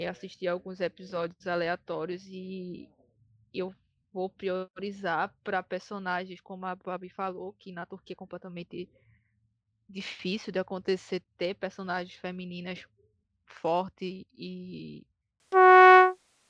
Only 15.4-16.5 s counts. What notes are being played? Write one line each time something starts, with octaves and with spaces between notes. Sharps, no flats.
F#4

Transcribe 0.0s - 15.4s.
assisti alguns episódios aleatórios e eu vou priorizar para personagens como a Babi falou, que na Turquia é completamente difícil de acontecer ter personagens femininas fortes e,